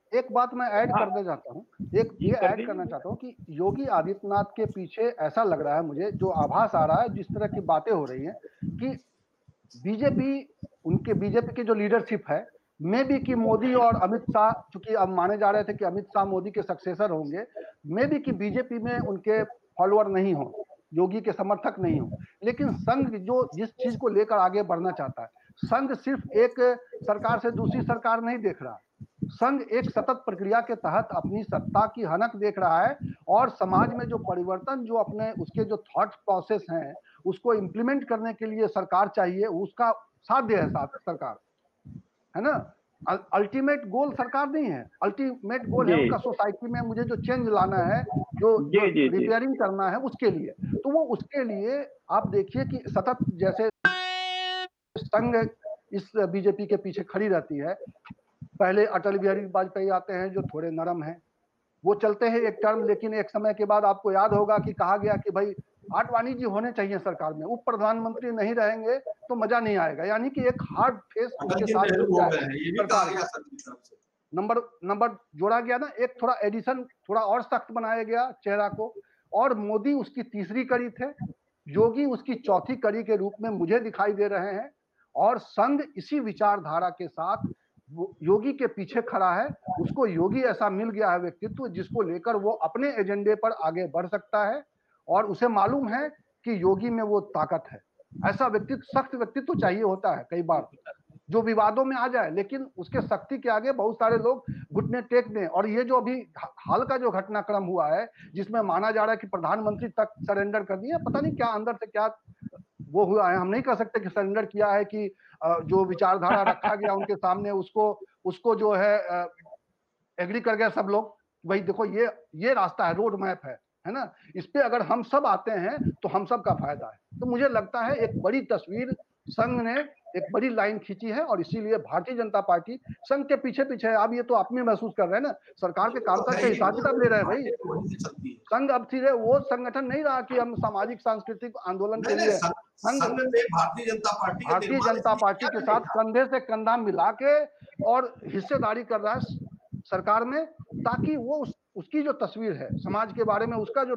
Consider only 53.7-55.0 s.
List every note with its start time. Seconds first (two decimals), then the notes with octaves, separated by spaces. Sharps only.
53.85 F#4 G6